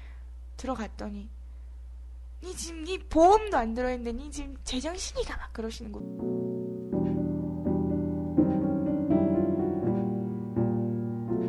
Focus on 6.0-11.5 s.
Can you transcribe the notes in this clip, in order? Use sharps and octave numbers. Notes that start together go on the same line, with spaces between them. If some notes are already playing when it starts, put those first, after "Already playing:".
Already playing: B2 F#3 A3 C#4
B2 F#3 A3
E2 B2 G3 D4
D4
D4
E2 B2 G3 D4
D4
F#2 D#3 G3 C4
C#4
D4
F#2 D#3 G3 E4
F4
F#4
A#2 G3
A#2 G3
B2 F#3 A3 F4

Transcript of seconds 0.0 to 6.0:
들어갔더니, 니 지금 니 보험도 안 들어있는데 니 지금 제정신이가 막 그러시는 거.